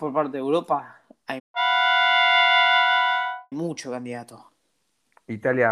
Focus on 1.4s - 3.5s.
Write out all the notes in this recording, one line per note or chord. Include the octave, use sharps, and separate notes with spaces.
F5 F#5 B5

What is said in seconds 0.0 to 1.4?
por parte de Europa, hay